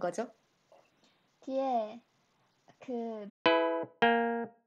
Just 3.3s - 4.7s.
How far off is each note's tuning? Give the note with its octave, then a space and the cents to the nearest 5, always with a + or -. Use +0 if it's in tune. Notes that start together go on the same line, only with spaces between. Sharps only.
E4 +0 G#4 +45 B4 +20
A#3 +0 G5 +35